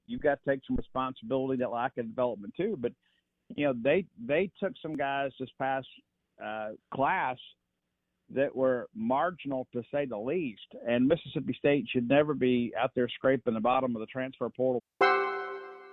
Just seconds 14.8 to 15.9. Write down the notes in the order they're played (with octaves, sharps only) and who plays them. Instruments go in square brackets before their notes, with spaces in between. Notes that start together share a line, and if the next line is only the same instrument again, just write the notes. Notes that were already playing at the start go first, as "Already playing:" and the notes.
[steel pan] G4 C5 F#5 C6 E6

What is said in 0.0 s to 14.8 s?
you've got to take some responsibility that lack of development too. But, you know, they, they took some guys this past uh, class– that were marginal to say the least. And Mississippi State should never be out there scraping the bottom of the transfer portal